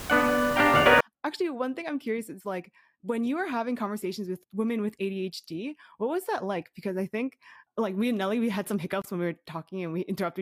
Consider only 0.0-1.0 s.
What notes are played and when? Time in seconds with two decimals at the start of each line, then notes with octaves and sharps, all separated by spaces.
0.10 B3 D4 F#5
0.56 D4 G4 F5 G5 A#5
0.74 D#2 F5 F#5
0.86 B3 D#4 A#4 B4 C#5 D5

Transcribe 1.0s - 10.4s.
Actually, one thing I'm curious is like when you were having conversations with women with ADHD, what was that like? Because I think like me and Nelly, we had some hiccups when we were talking and we interrupted